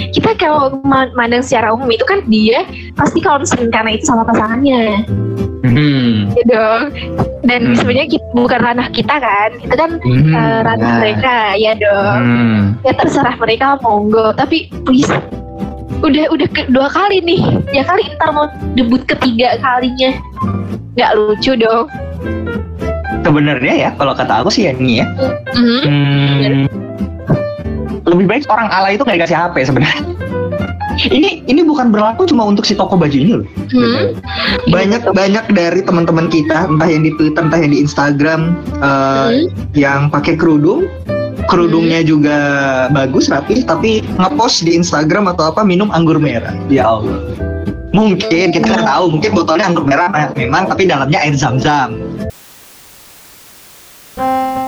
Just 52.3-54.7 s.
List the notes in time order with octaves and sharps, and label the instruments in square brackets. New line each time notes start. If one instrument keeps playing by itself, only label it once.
[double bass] C4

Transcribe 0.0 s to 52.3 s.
Kita kalau ma- mandang secara umum itu kan dia pasti concern karena itu sama pasangannya Hmm. ya dong dan Hmm. sebenarnya kita, bukan ranah kita kan kita kan Hmm. eh, ranah Nah. mereka ya dong Hmm. ya terserah mereka monggo tapi please udah udah ke, dua kali nih ya kali ntar mau debut ketiga kalinya nggak lucu dong Sebenarnya ya kalau kata aku sih ya nih ya. Mhm. Hmm, lebih baik orang ala itu nggak dikasih HP sebenarnya. Ini ini bukan berlaku cuma untuk si toko baju ini loh. Hmm. Banyak banyak dari teman-teman kita entah yang di Twitter entah yang di Instagram eh, Hmm. yang pakai kerudung. Kerudungnya juga bagus rapi tapi ngepost di Instagram atau apa minum anggur merah. Ya Allah. Mungkin kita nggak tahu. Mungkin botolnya anggur merah memang tapi dalamnya air zam-zam.